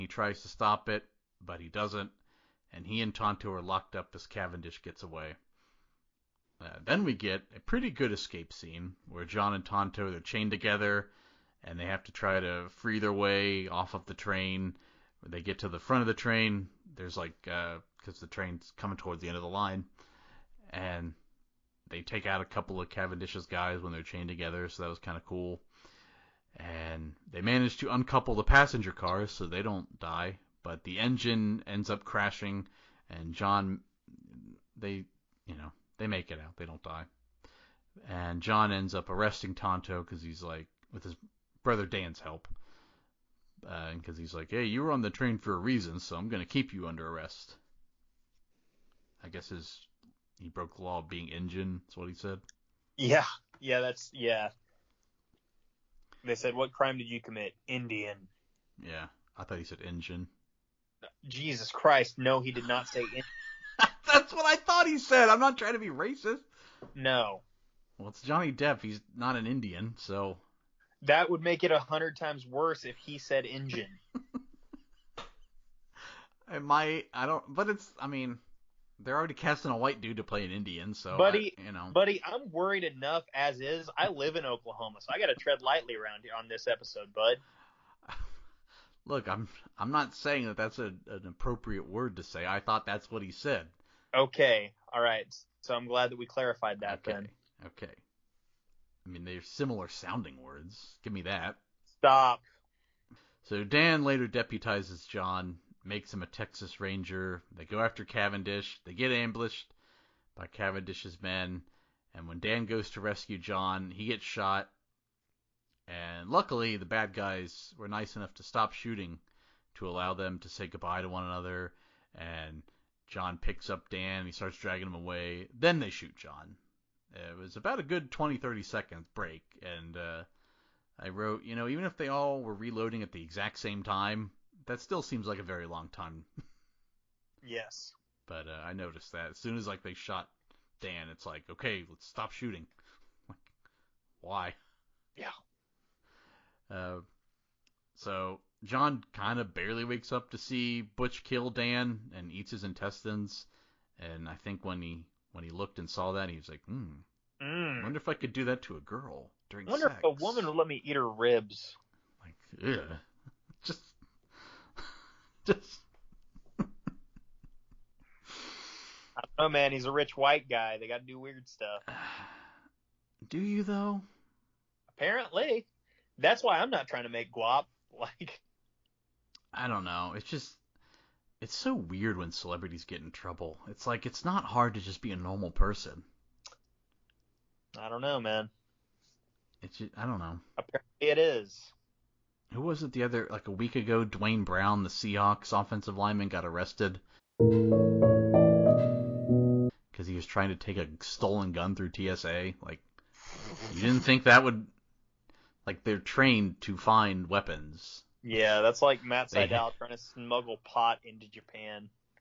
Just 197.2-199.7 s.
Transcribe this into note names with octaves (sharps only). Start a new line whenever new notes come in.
A2 A#4
E3 C#5
A2 C#5
E3 D5
B2 D#5
B2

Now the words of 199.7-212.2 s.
because he was trying to take a stolen gun through TSA. Like, you didn't think that would, like, they're trained to find weapons. Yeah, that's like Matt They- Seidel trying to smuggle pot into Japan.